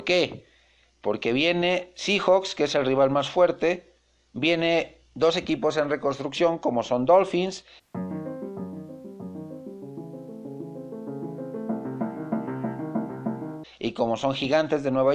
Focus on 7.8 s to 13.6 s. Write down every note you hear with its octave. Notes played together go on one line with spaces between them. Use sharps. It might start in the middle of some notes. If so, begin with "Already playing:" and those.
F#2
D#3
C4
G3
F#2
D#3
C4
G3
F#2
D#3
C4
G3
C#3
E3
C4
A3
C#3
E3
C4
A3
C#3
E3
C4
A3
C2
C3
C2
D#3
C2
C3
C2
D#3
C2
C3
C2
D#3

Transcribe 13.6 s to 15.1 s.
y como son Gigantes de Nueva